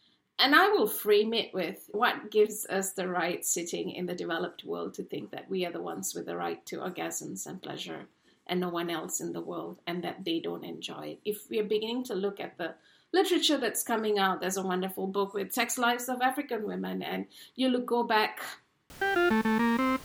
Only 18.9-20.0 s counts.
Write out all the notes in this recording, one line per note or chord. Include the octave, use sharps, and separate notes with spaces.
G4
F4
A3
A3
A#3
C4